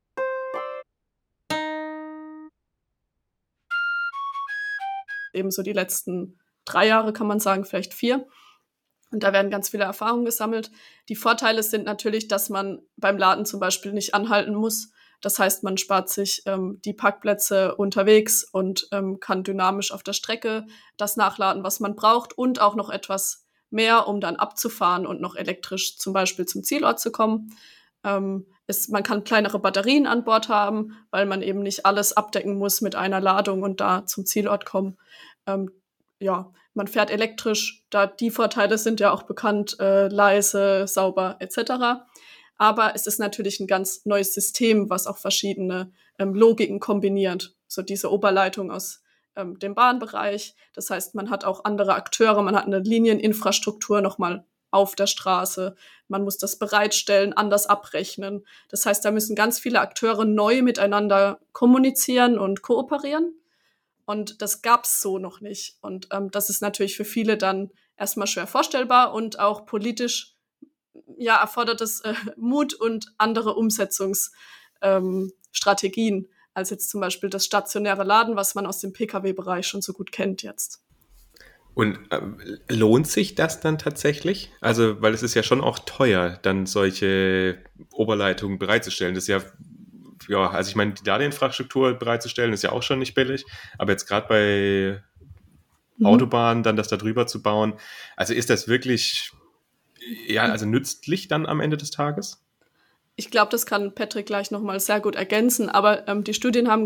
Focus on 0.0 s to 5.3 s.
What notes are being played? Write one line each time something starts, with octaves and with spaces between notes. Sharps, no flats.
C5
D5 C6 E6
D#4
F6
C#6
C#6
G#6
G5
G#6